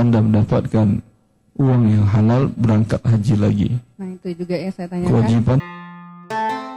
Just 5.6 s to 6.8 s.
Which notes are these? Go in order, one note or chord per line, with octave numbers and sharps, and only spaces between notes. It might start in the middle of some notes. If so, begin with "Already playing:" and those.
Already playing: F3
A3
C4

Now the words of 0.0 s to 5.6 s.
Anda mendapatkan uang yang halal berangkat haji lagi. Nah itu juga yang saya tanyakan. Kewajiban